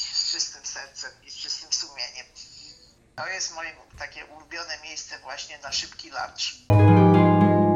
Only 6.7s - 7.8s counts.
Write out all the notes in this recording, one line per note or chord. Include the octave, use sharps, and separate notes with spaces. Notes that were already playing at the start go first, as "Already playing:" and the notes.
Already playing: G#2 G#3 D#4 B4
G#4
F3
G4
G#3 F4
G#3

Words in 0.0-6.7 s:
z czystym sercem i z czystym sumieniem. To jest moje takie ulubione miejsce właśnie na szybki lunch.